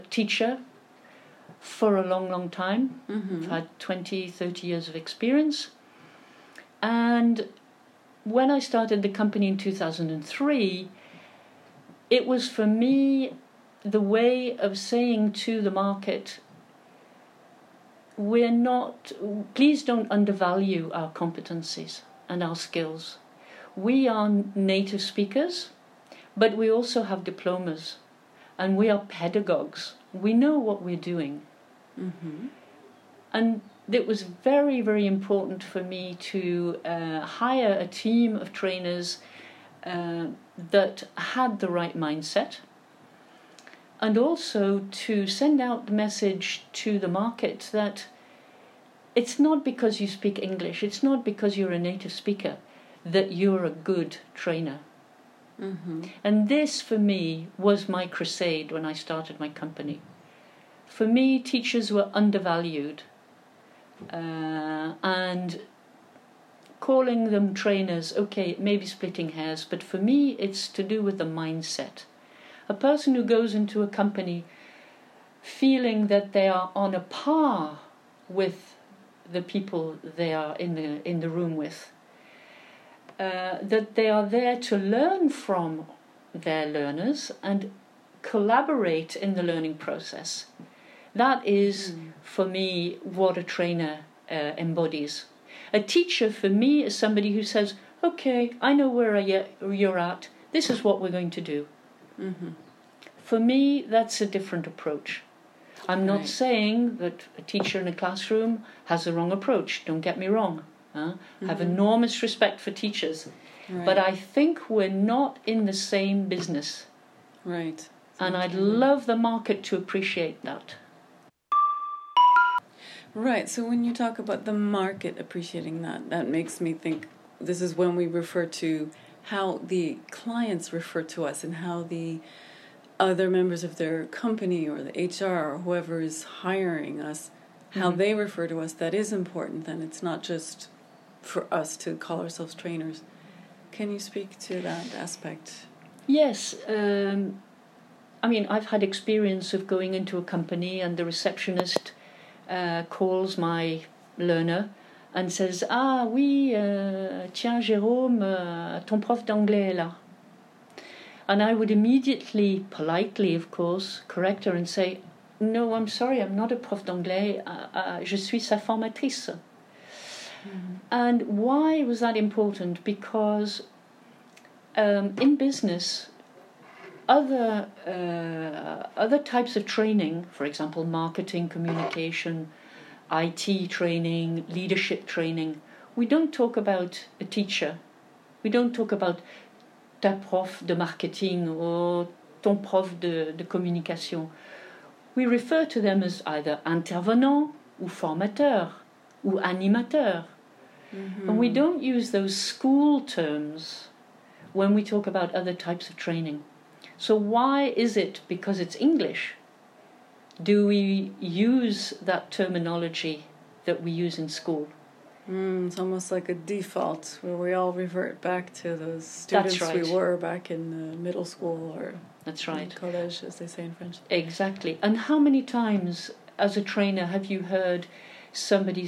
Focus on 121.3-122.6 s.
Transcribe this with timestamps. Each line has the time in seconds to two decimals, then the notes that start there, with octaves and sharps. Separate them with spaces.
121.52 D6
122.17 B5
122.36 F6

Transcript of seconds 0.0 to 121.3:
teacher for a long, long time. Mm-hmm. I've had 20, 30 years of experience. And when I started the company in 2003, it was for me the way of saying to the market, we're not, please don't undervalue our competencies and our skills. We are native speakers, but we also have diplomas and we are pedagogues. We know what we're doing. Mm-hmm. And it was very, very important for me to uh, hire a team of trainers uh, that had the right mindset and also to send out the message to the market that it's not because you speak English, it's not because you're a native speaker that you're a good trainer. Mm-hmm. And this, for me, was my crusade when I started my company. For me, teachers were undervalued, uh, and calling them trainers, okay, it may be splitting hairs, but for me, it's to do with the mindset. A person who goes into a company feeling that they are on a par with the people they are in the in the room with, uh, that they are there to learn from their learners and collaborate in the learning process. That is, mm. for me, what a trainer uh, embodies. A teacher, for me, is somebody who says, "Okay, I know where you're at. This is what we're going to do." Mm-hmm. For me, that's a different approach. I'm not right. saying that a teacher in a classroom has the wrong approach. Don't get me wrong. Huh? Mm-hmm. Have enormous respect for teachers, Right. but I think we're not in the same business, right. and I'd love the market to appreciate that.